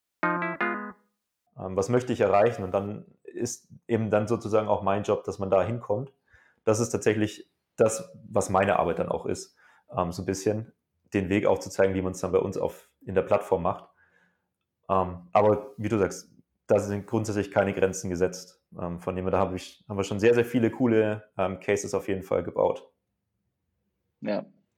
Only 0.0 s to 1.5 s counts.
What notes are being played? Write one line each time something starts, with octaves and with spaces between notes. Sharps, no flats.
F3 D#4
E4
G#3 B3 F4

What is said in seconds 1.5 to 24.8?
Ähm, was möchte ich erreichen? Und dann ist eben dann sozusagen auch mein Job, dass man da hinkommt. Das ist tatsächlich das, was meine Arbeit dann auch ist ähm, so ein bisschen den Weg auch zu zeigen, wie man es dann bei uns auf, in der Plattform macht. Ähm, aber wie du sagst, da sind grundsätzlich keine Grenzen gesetzt. Ähm, von dem her, da hab ich, haben wir schon sehr, sehr viele coole ähm, Cases auf jeden Fall gebaut. Ja,